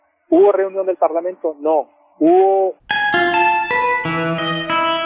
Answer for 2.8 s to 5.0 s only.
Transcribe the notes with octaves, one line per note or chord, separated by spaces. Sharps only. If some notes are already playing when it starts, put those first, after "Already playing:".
G#5
F4
A5
B4
E3
D#5
E4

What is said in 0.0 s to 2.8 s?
¿hubo reunión del Parlamento? No. ¿Hubo